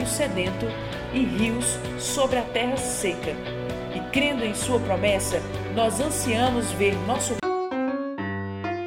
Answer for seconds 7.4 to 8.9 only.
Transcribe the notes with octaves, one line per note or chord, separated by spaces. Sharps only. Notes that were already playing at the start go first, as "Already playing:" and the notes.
F#4
C4
C#4
G2
F4